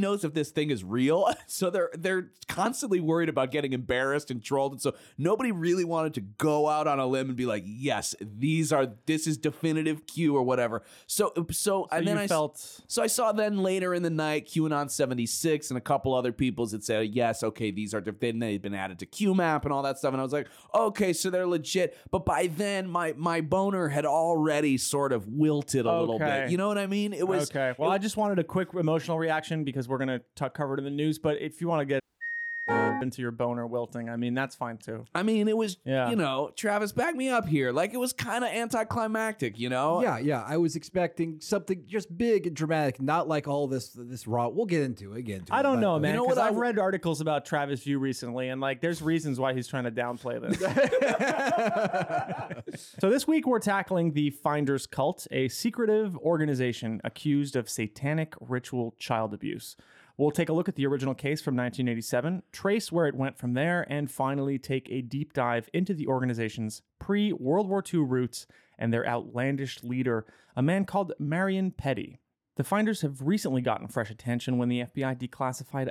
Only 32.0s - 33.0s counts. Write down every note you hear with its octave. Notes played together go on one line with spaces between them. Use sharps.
A#6
A2 C3 G3 C4 A#4 G#5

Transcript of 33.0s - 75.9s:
into your boner wilting, I mean, that's fine too. I mean, it was, Yeah. you know, Travis, back me up here. Like it was kind of anticlimactic, you know? yeah, yeah. I was expecting something just big and dramatic, not like all this this raw. We'll get into it. Get into it. I don't but- know, man. You know what I I've read articles about Travis View recently, and like, there's reasons why he's trying to downplay this. so this week we're tackling the Finders Cult, a secretive organization accused of satanic ritual child abuse. We'll take a look at the original case from 1987, trace where it went from there, and finally take a deep dive into the organization's pre World War II roots and their outlandish leader, a man called Marion Pettie. The finders have recently gotten fresh attention when the FBI declassified